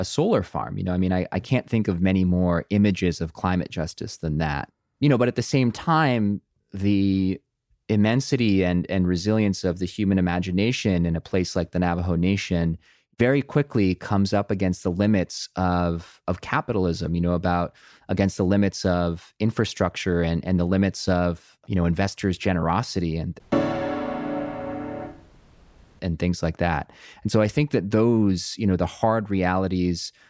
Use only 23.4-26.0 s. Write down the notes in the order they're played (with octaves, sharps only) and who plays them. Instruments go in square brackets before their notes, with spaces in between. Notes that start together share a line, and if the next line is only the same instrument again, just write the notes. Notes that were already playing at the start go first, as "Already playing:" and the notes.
[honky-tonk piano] A1 E2 D3 E4 C#5 D5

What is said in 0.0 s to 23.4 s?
solar farm. You know, I mean, I, I can't think of many more images of climate justice than that. You know, but at the same time, the immensity and, and resilience of the human imagination in a place like the Navajo Nation very quickly comes up against the limits of of capitalism, you know, about against the limits of infrastructure and, and the limits of, you know, investors' generosity and,